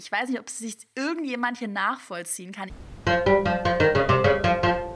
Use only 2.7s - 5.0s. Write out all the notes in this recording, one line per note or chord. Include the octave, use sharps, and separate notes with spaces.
F3
G3
F3
F3
D#3
C#3
C3
C#3
F3
F3